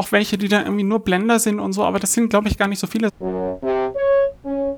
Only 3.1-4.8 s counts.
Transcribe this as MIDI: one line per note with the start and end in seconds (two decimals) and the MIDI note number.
3.21 3.52 42
3.63 3.86 48
3.96 4.25 73
4.44 4.70 61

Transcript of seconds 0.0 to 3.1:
auch welche, die da irgendwie nur Blender sind und so, aber das sind, glaube ich, gar nicht so viele,